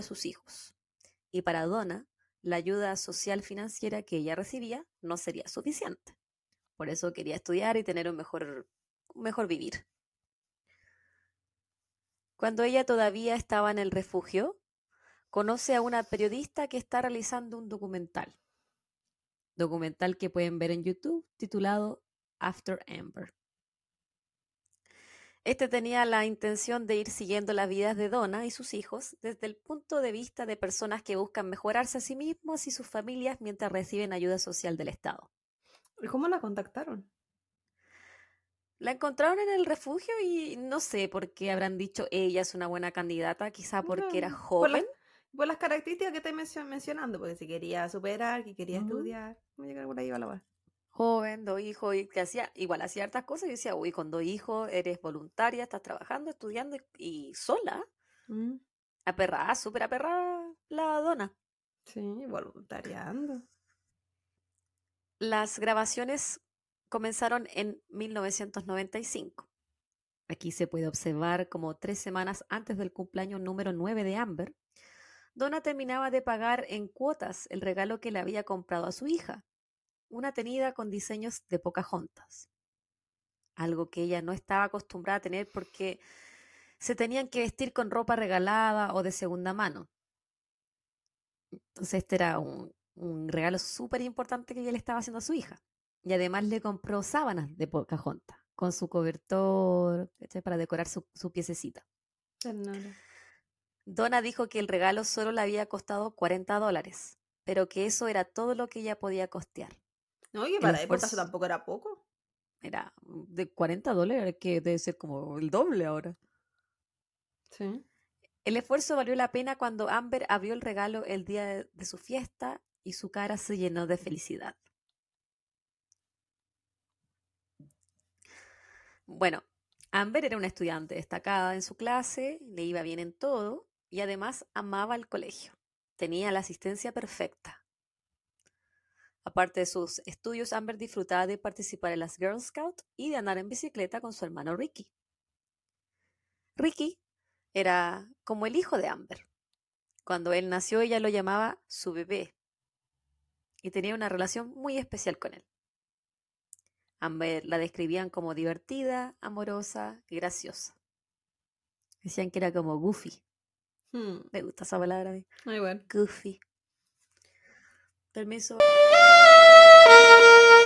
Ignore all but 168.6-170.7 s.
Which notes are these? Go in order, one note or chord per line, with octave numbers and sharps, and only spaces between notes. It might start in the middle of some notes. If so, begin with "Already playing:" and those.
Already playing: D5
F5
E5
A#4
A#4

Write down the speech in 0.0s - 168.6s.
sus hijos. Y para Donna, la ayuda social financiera que ella recibía no sería suficiente. Por eso quería estudiar y tener un mejor, mejor vivir. Cuando ella todavía estaba en el refugio, conoce a una periodista que está realizando un documental. Documental que pueden ver en YouTube titulado After Amber. Este tenía la intención de ir siguiendo las vidas de Donna y sus hijos desde el punto de vista de personas que buscan mejorarse a sí mismos y sus familias mientras reciben ayuda social del Estado. ¿Y cómo la contactaron? La encontraron en el refugio y no sé por qué habrán dicho ella es una buena candidata, quizá porque era joven. Por, las características que estoy mencionando, porque si quería superar, que quería estudiar, me llega por ahí a la joven, dos hijos, y que hacía, igual hacía hartas cosas, y decía, uy, con dos hijos eres voluntaria, estás trabajando, estudiando y, sola. Mm. Aperrada, súper aperrada la dona. Sí, voluntariando. Las grabaciones comenzaron en 1995. Aquí se puede observar como tres semanas antes del cumpleaños número 9 de Amber, Donna terminaba de pagar en cuotas el regalo que le había comprado a su hija, una tenida con diseños de Pocahontas, algo que ella no estaba acostumbrada a tener porque se tenían que vestir con ropa regalada o de segunda mano. Entonces este era un, regalo súper importante que ella le estaba haciendo a su hija. Y además le compró sábanas de Pocahontas con su cobertor para decorar su, su piececita. Donna dijo que el regalo solo le había costado 40 dólares, pero que eso era todo lo que ella podía costear. No, y para época eso tampoco era poco. Era de 40 dólares, que debe ser como el doble ahora. Sí. El esfuerzo valió la pena cuando Amber abrió el regalo el día de su fiesta y su cara se llenó de felicidad. Bueno, Amber era una estudiante destacada en su clase, le iba bien en todo y además amaba el colegio. Tenía la asistencia perfecta. Aparte de sus estudios, Amber disfrutaba de participar en las Girl Scouts y de andar en bicicleta con su hermano Ricky. Ricky era como el hijo de Amber. Cuando él nació, ella lo llamaba su bebé y tenía una relación muy especial con él. La describían como divertida, amorosa y graciosa. Decían que era como goofy. Hmm. Me gusta esa palabra a mí. Muy bueno. Goofy. Permiso,